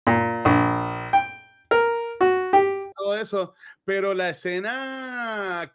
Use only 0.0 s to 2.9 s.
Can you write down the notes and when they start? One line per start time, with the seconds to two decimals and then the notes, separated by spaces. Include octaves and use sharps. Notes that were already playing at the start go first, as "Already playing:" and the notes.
0.07 A#2
0.45 A#1
1.13 G5
1.71 A#4
2.21 F#4
2.53 G4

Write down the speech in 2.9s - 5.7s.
todo eso. Pero la escena